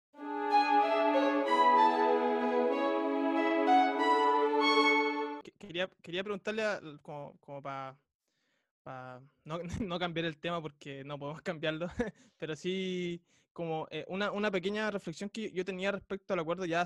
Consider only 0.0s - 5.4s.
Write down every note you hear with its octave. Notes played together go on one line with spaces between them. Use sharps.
D4 G#4
G#5
E5
C#5
B3 E4 G#4 B5
A5
B4
C#4 E4 G#4 C#5
E5
F#5
D4 A4 B5
C#6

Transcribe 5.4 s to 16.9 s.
quería, quería preguntarle, a, como, como para pa no, no, cambiar el tema porque no podemos cambiarlo, pero sí como eh, una, una, pequeña reflexión que yo tenía respecto al acuerdo, ya